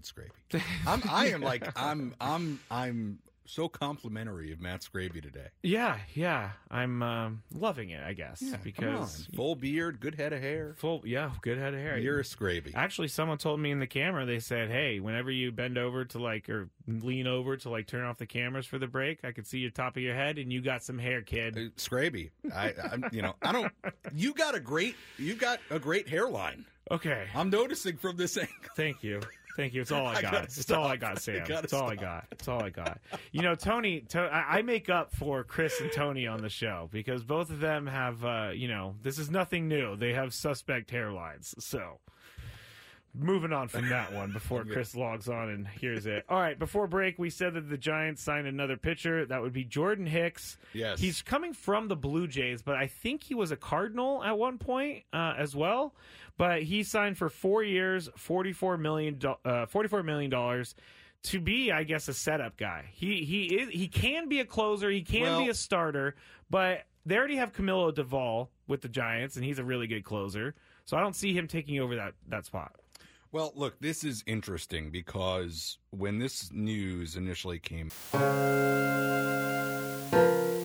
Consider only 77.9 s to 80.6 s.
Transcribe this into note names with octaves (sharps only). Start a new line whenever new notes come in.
C#3 G#3 C5 F5
F3 A#4 B4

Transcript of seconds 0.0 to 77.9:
Scraby. I'm I am like I'm I'm I'm so complimentary of Matt Scraby today. Yeah, yeah. I'm um, loving it, I guess, Yeah, because come on. full beard, good head of hair. full, yeah, good head of hair. You're a Scraby. Actually, someone told me in the camera. They said, "Hey, whenever you bend over to like or lean over to like turn off the cameras for the break, I could see your top of your head, and you got some hair, kid." Uh, Scraby. I I'm you know, I don't you got a great you got a great hairline. Okay, I'm noticing from this angle. thank you, thank you. It's all I I got. it's all I got, Sam. gotta It's all I got. It's all I got. You know, Tony. To, I, I make up for Chris and Tony on the show because both of them have. Uh, you know, this is nothing new. They have suspect hairlines. So. Moving on from that one before Chris logs on and hears it. All right, before break, we said that the Giants signed another pitcher. That would be Jordan Hicks. Yes. He's coming from the Blue Jays, but I think he was a Cardinal at one point uh, as well. But he signed for four years, $44 million, uh, $44 million to be, I guess, a setup guy. He he is he can be a closer, he can Well- be a starter, but they already have Camilo Doval with the Giants, and he's a really good closer. So I don't see him taking over that that spot. Well, look, this is interesting because when this news initially came